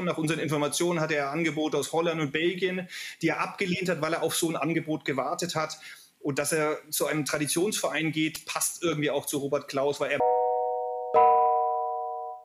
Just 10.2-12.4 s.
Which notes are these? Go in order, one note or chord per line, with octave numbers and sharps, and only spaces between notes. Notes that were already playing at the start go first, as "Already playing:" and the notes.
Already playing: B4 D#5 F#5 A#5
A#4 D#5 F#5 B5